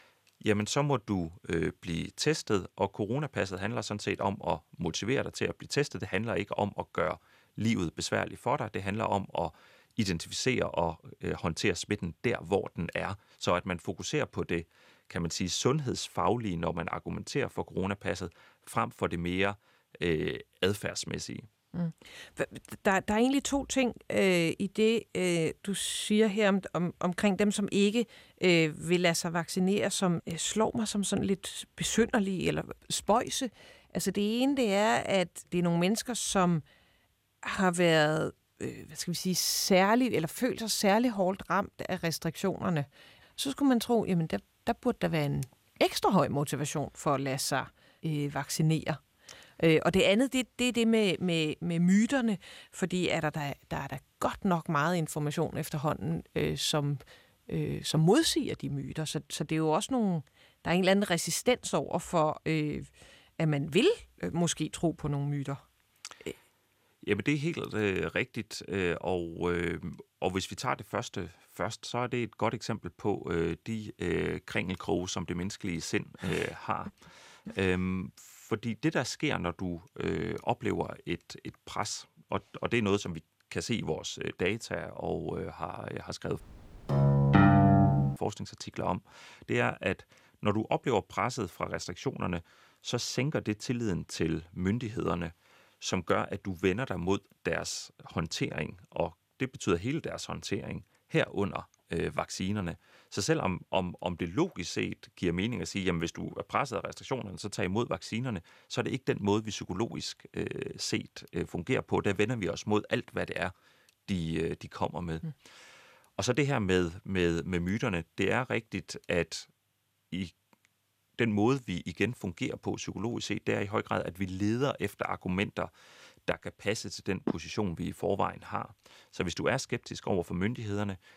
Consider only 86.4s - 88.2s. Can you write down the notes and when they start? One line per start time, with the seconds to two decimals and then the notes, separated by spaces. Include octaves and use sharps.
86.89 C#2
87.35 G2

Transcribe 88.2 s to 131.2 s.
forskningsartikler om, det er, at når du oplever presset fra restriktionerne, så sænker det tilliden til myndighederne, som gør, at du vender dig mod deres håndtering, og det betyder hele deres håndtering, herunder øh, vaccinerne. Så selvom om, om det logisk set giver mening at sige, at hvis du er presset af restriktionerne, så tag imod vaccinerne, så er det ikke den måde, vi psykologisk øh, set øh, fungerer på. Der vender vi os mod alt, hvad det er, de, øh, de kommer med. Mm. Og så det her med, med, med myterne, det er rigtigt, at i den måde, vi igen fungerer på psykologisk set, det er i høj grad, at vi leder efter argumenter, der kan passe til den position, vi i forvejen har. Så hvis du er skeptisk over for myndighederne,